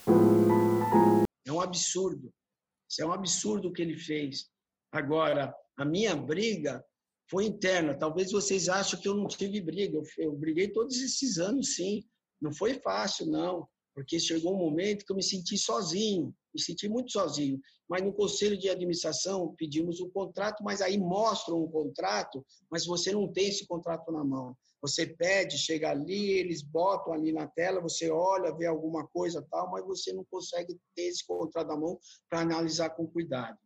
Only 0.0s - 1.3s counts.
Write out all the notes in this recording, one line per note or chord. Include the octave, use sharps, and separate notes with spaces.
A2 F3 G#3 B3
A5 B5
A5
A2 F3 G#3 B3 G#5 A#5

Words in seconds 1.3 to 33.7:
É um absurdo. Isso é um absurdo o que ele fez. Agora, a minha briga foi interna. Talvez vocês achem que eu não tive briga. Eu, eu briguei todos esses anos, sim. Não foi fácil, não, porque chegou um momento que eu me senti sozinho, me senti muito sozinho. Mas no conselho de administração pedimos um contrato, mas aí mostram um contrato, mas você não tem esse contrato na mão. Você pede, chega ali, eles botam ali na tela, você olha, vê alguma coisa tal, mas você não consegue ter esse contrato na mão para analisar com cuidado.